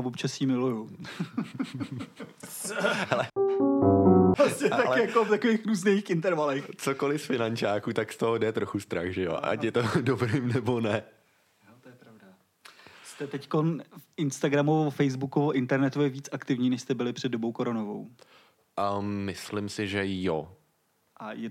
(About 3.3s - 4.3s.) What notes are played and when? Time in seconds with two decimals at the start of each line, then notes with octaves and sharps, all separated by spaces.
3.36 G4
3.60 C#4
3.82 G2
4.05 F#3